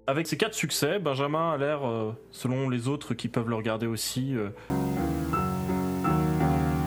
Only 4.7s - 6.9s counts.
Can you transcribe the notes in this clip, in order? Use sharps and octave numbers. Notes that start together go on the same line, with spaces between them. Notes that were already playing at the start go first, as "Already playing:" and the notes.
Already playing: C#2 C#3 F#3
D#2 C#3 E3
F#2 C#3 F#3 E6
F#2 C#3 F#3
D#2 D#3 F#3 E6
D#2 C#3 F#3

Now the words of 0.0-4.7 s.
Avec ces quatre succès, Benjamin a l'air, selon les autres qui peuvent le regarder aussi,